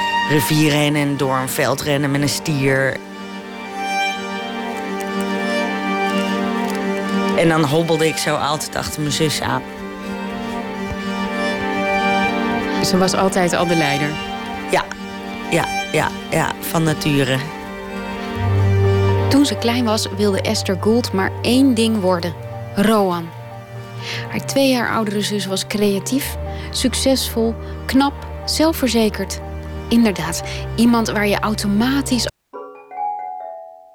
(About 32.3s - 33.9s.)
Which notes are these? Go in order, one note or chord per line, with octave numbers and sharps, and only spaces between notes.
C#4 G#4 B4 B5
A5
F#5
G#5
F#5
E5